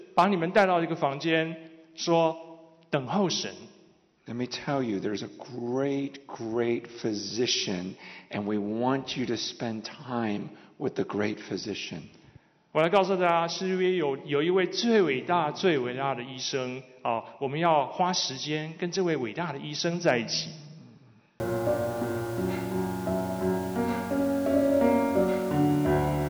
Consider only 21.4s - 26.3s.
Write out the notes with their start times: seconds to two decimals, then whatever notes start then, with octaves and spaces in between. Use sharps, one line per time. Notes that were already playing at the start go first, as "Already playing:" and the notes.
Already playing: B1 A#2 C#5
21.67 A#2 D5
22.01 A#2
22.37 F#2
22.71 F#2
23.06 F#2 E5
23.41 F#2
23.76 A#3
24.11 C#4
24.46 C#4 E5
24.54 D5
24.63 C#5
24.70 D5
24.81 A#3
25.15 F#3 D5
25.51 D3
25.85 D2 E5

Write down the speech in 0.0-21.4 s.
把你们带到一个房间，说等候神。Let me tell you, there's a great, great physician, and we want you to spend time with the great physician. 我来告诉大家，是因为有有一位最伟大、最伟大的医生啊，我们要花时间跟这位伟大的医生在一起。